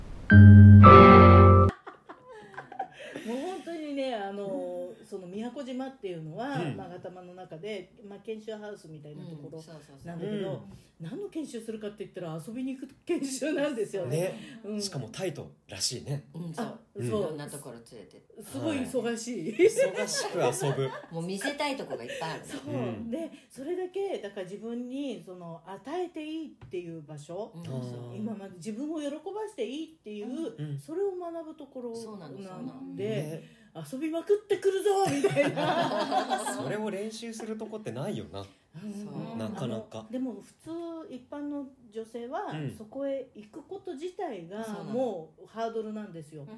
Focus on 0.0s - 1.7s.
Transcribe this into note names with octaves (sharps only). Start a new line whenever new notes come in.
G2 G#3 G6
F#2 A#2 G3 C5 D6 E6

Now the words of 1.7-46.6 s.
もう本当にねあのその宮古島っていうのは、うん。まあ、頭の中で、まあ、研修ハウスみたいなところうんそうそうそう。なんだけど、うん。何の研修するかって言ったら遊びに行く研修なんですよね。ね。うん。しかもタイトらしいね。うんそう。あいそう。ろんなところ連れてって。すごい忙しい、忙しく遊ぶ。もう見せたいとこがいっぱいあるねそう、うんでそれだけだから自分にその与えていいっていう場所、うんそう。今まで自分を喜ばしていいっていう、うん。それを学ぶところそうなのそうなの。んで、ね遊びまくってくるぞみたいな。それを練習するとこってないよな。なかなか。でも普通一般の女性は、うん。そこへ行くこと自体がもうハードルなんですよ、うん。